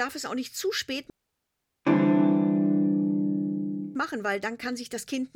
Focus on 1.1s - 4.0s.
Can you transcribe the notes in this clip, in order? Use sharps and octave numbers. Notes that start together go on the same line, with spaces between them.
D3 E3 G3 C4 D4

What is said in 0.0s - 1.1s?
darf es auch nicht zu spät